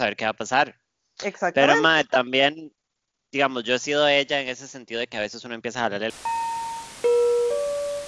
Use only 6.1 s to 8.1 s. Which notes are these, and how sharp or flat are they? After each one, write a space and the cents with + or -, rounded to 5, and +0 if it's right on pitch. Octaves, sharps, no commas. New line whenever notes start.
A#5 -25
A#4 +45
D5 -35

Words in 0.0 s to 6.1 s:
a ver qué va a pasar. Pero, Exactamente. mae, también, digamos, yo he sido ella en ese sentido de que a veces uno empieza a jalarle